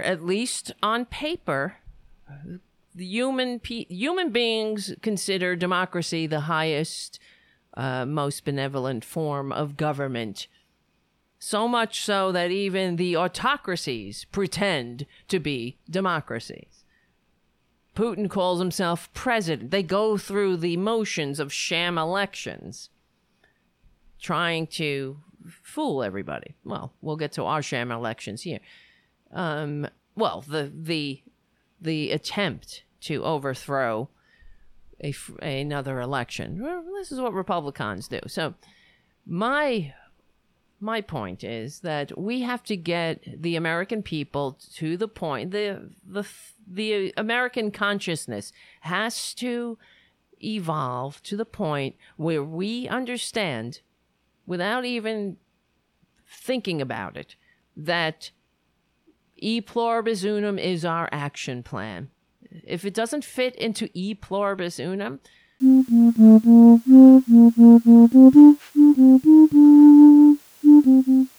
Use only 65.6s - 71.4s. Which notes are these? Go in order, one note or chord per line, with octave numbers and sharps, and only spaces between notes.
C4
A#3
A3
A#3
C4
A#3
A#3
A#3
C4
D4
D4
C4
D#4
D4
D4
C4
C4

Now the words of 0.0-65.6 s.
at least on paper the human pe- human beings consider democracy the highest uh, most benevolent form of government. So much so that even the autocracies pretend to be democracies putin calls himself president they go through the motions of sham elections trying to fool everybody. Well, we'll get to our sham elections here. Um, well, the the the attempt to overthrow a, another election. This is what Republicans do. So, my my point is that we have to get the American people to the point the the the American consciousness has to evolve to the point where we understand without even thinking about it that e pluribus unum is our action plan. If it doesn't fit into e pluribus unum,